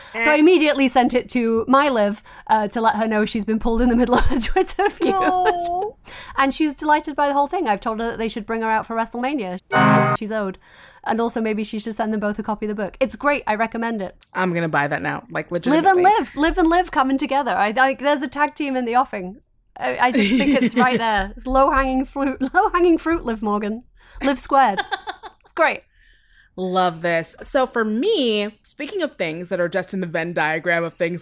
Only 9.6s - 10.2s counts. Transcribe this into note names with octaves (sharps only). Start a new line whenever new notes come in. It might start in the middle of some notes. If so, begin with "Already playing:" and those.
C3 D#3 G#3 C4 F#5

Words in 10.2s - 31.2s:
She's owed, and also maybe she should send them both a copy of the book. It's great. I recommend it. I'm gonna buy that now. Like Live and live, live and live coming together. I like. There's a tag team in the offing. I, I just think it's right there. It's low hanging fruit. Low hanging fruit. Liv Morgan. Live squared. It's great. Love this. So for me, speaking of things that are just in the Venn diagram of things